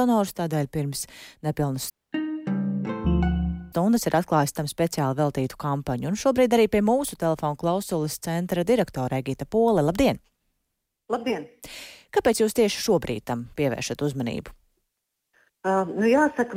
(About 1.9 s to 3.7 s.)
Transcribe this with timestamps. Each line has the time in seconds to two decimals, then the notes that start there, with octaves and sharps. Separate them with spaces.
2.14 D#4
2.47 C#2 G3
2.85 A2 A3 C5
3.04 D2 F3
3.23 F#5